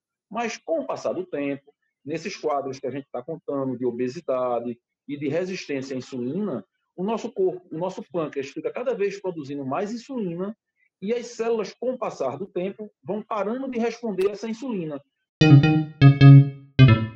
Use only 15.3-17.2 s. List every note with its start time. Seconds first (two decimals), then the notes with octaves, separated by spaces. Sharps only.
15.41 D#3
15.50 C#3
15.63 D#3
16.02 C#3
16.21 C#3
16.79 C3
16.88 A2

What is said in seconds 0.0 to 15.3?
Mas, com o passar do tempo, nesses quadros que a gente está contando de obesidade e de resistência à insulina, o nosso corpo, o nosso pâncreas fica cada vez produzindo mais insulina e as células, com o passar do tempo, vão parando de responder essa insulina.